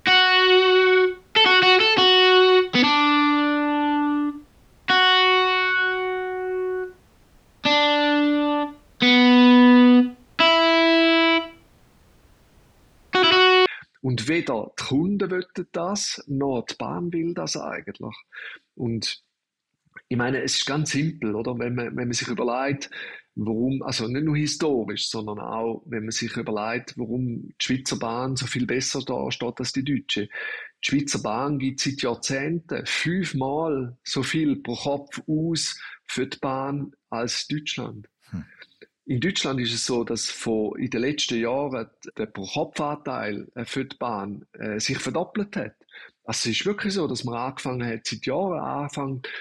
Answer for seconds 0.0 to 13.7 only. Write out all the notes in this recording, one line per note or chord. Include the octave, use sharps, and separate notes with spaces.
F#4
A4
F#4
F#4
A4
F#4
B3
D4
F#4
D4
B3
E4
F#4
E4
F#4